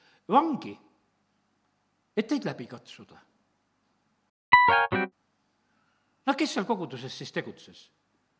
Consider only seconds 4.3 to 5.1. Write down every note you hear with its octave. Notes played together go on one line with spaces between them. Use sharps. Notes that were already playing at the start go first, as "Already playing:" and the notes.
B5
A#4 C#5 F5 G5 G#5
F#3 G3 C4 F#4 G5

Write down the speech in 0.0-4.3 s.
vangi, et teid läbi katsuda.